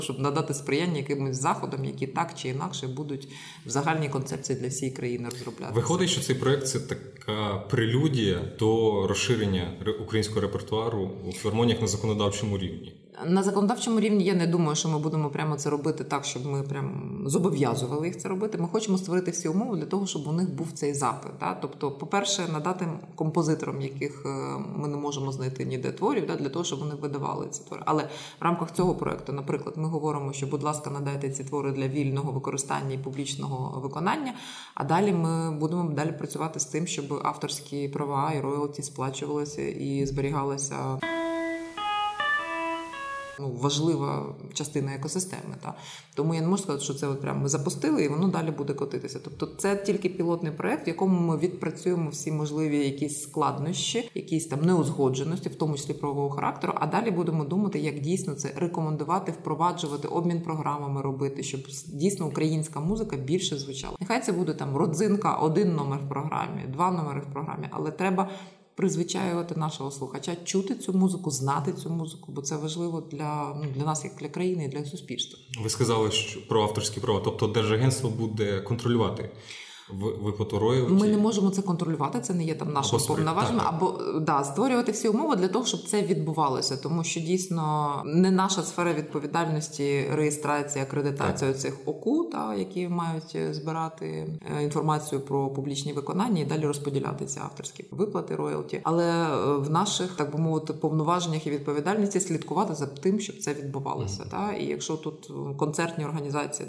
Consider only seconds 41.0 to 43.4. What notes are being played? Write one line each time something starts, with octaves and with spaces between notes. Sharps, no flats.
E4
G#4
D5
E4
C#5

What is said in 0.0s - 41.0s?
щоб надати сприяння якимось заходам, які так чи інакше будуть в загальній концепції для всієї країни розробляти. Виходить, що цей проект це така прелюдія до розширення українського репертуару у філармоніях на законодавчому рівні. На законодавчому рівні я не думаю, що ми будемо прямо це робити так, щоб ми прям зобов'язували їх це робити. Ми хочемо створити всі умови для того, щоб у них був цей запит. Да? Тобто, по-перше, надати композиторам, яких е, ми не можемо знайти ніде творів, да? для того, щоб вони видавали ці твори. Але в рамках цього проекту, наприклад, ми говоримо, що, будь ласка, надайте ці твори для вільного використання і публічного виконання. А далі ми будемо далі працювати з тим, щоб авторські права і роялті сплачувалися і зберігалася